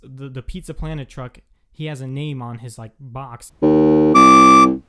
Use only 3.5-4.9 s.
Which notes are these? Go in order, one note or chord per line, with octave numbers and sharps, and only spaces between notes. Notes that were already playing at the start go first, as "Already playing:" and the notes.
D#2
C2 D6